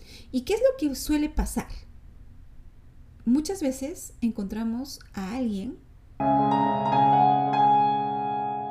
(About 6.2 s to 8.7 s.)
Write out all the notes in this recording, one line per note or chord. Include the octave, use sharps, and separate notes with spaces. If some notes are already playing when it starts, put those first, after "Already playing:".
Already playing: C#2 C#3 G#3 C#4 E5 G#5
G#3
A#5
C#3
A#5
C#3 G#5
F#5
G#3
G#3
G#5